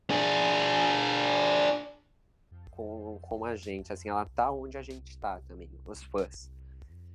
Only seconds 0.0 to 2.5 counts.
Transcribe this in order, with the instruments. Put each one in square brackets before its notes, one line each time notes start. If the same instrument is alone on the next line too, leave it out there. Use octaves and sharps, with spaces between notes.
[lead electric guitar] D4 G#4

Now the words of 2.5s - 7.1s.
com, com a gente, assim, ela tá onde a gente está também, os fãs.